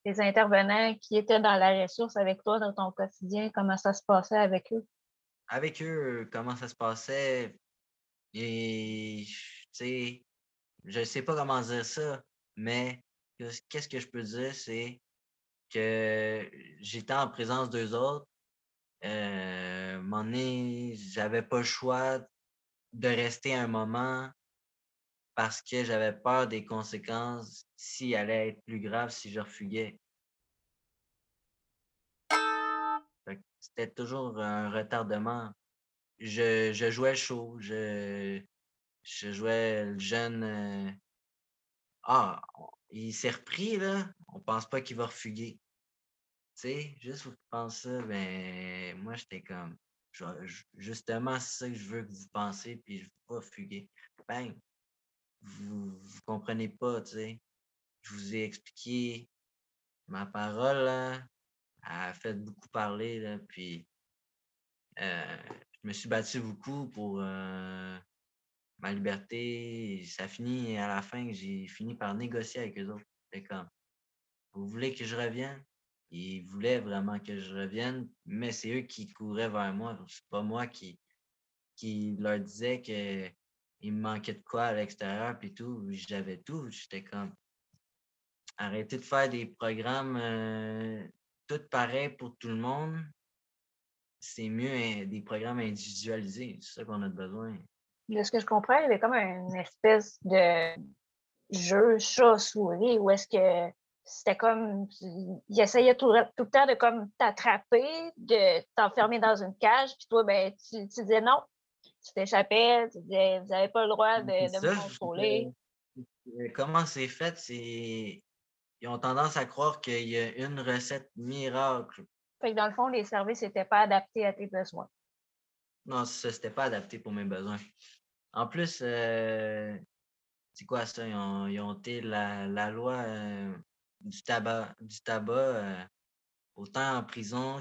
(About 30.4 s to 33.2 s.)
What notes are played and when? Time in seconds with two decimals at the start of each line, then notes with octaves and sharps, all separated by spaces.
32.31 D#4 A4 C6 E6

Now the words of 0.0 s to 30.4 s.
Les intervenants qui étaient dans la ressource avec toi dans ton quotidien, comment ça se passait avec eux? Avec eux, comment ça se passait? Et, je sais pas comment dire ça, mais qu'est-ce que je peux dire, c'est que j'étais en présence d'eux autres. Euh, donné, j'avais pas le choix de rester un moment parce que j'avais peur des conséquences s'il allait être plus grave si je refuguais.